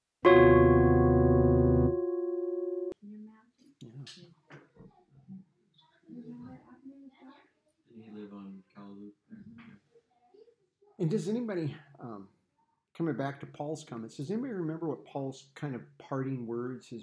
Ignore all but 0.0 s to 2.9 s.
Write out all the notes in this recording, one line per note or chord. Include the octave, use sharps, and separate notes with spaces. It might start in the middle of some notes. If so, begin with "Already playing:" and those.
D#2 C3 B3 F4 F#4 C#5